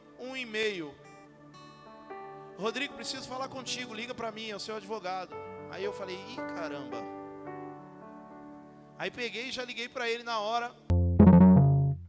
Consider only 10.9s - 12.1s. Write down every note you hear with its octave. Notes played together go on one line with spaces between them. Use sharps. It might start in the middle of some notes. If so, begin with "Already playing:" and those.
Already playing: F2
F2 G#3
F#3
F3
F#3
C#3